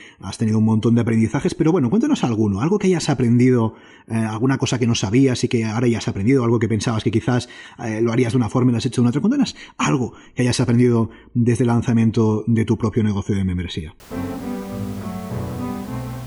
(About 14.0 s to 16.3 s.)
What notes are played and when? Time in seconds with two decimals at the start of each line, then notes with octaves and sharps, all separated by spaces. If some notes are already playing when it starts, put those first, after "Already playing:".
14.10 F#1 F#2 A3 C4
14.40 G3 B3
14.70 A1 G2
14.99 F#3 A3
15.29 F#1 E2 B2
15.58 G3 B3
15.87 B1 B2 A3 C4